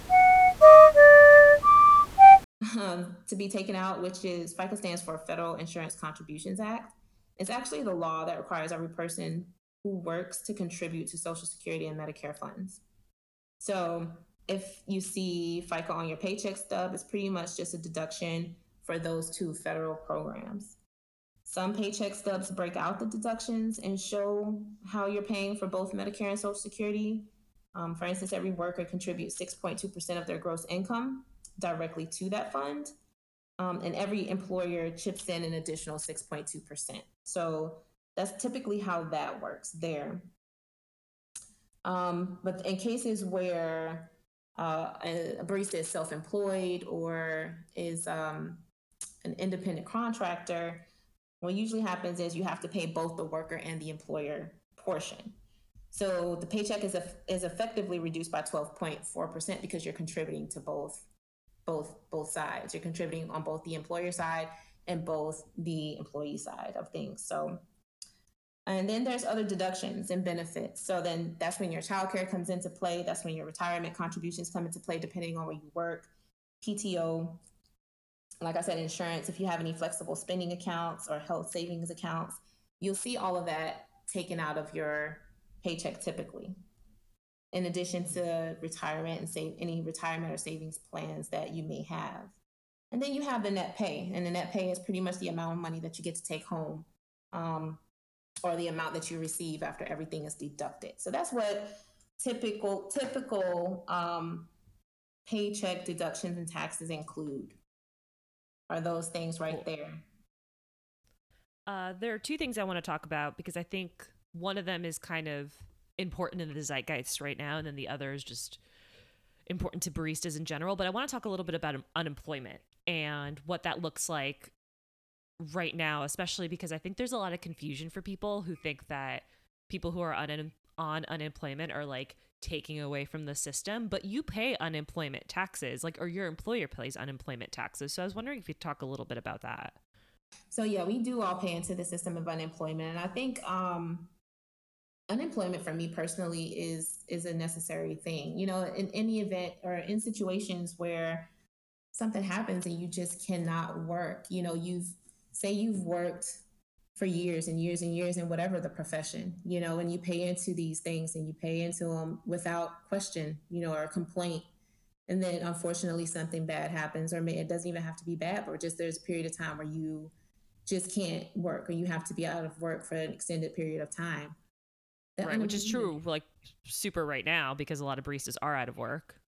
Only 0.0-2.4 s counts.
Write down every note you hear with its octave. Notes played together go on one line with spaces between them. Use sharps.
F#5
D#5 D6
D5
D6
G5